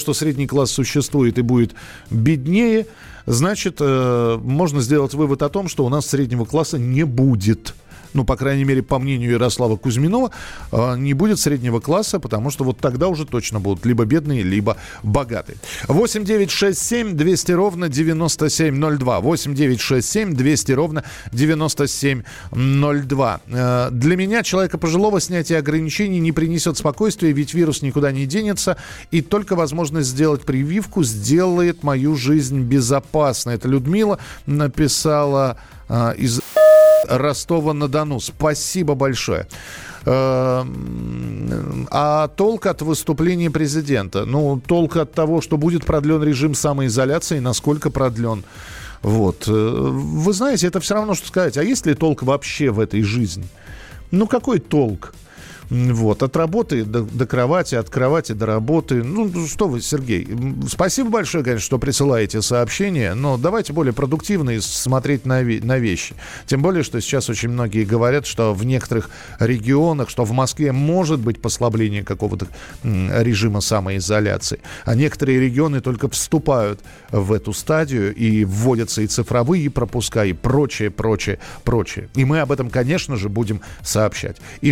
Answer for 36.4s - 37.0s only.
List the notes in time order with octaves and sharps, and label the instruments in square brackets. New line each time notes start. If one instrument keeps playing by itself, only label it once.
[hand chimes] D#5